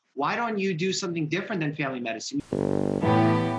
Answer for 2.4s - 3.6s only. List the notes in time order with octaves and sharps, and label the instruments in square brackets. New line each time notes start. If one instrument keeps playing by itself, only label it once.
[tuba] G1
[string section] A2 B3 G4 [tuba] E3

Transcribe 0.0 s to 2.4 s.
Why don't you do something different than family medicine?